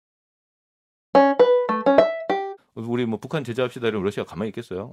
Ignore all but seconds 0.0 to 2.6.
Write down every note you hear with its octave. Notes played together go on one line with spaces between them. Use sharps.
C#4
B4
A3
C#4
E5
G4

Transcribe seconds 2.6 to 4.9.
우리 뭐 북한 제재합시다 이러면 러시아 가만히 있겠어요?